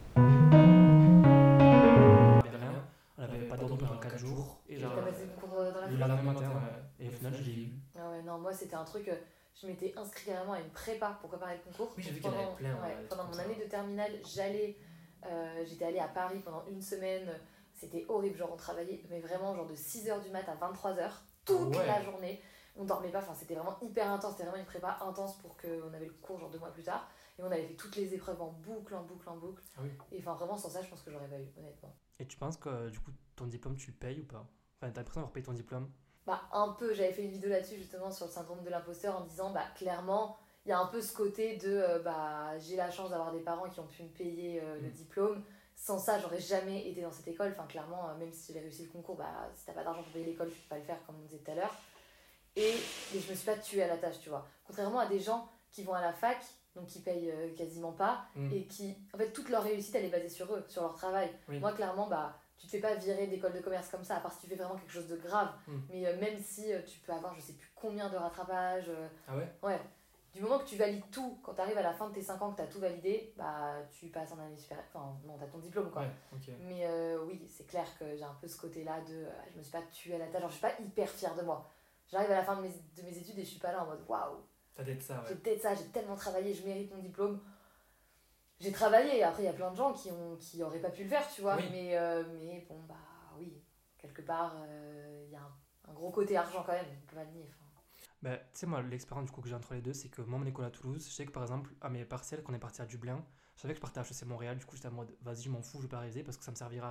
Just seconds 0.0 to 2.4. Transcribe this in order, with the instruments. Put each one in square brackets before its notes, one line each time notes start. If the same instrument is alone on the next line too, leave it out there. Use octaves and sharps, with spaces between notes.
[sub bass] B2 [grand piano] B3
[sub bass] C#3
D#3
[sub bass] D#3 [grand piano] D#4
[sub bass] F3
F3
D#3
F3
[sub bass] C#3 [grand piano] C#4
[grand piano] C#4
B3
A#3
[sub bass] B2 [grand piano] G#3
[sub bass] G#2
A#2